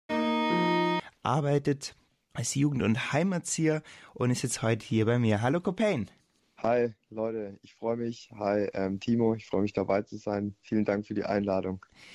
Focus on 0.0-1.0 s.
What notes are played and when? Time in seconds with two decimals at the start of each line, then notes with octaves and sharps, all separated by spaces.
0.10 A#3 D#4
0.50 F3